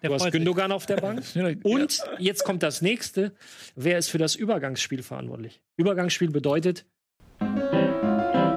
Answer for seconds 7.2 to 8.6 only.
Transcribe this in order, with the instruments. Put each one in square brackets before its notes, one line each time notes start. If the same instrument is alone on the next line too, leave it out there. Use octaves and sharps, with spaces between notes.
[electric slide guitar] G#2 [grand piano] C4
[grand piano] C#4
[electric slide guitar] E3 G3 C4 [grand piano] D#4
[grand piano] E4
[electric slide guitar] G#2 [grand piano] F4
[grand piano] F4
F4
[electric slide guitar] E3 G3 C4 [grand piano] E4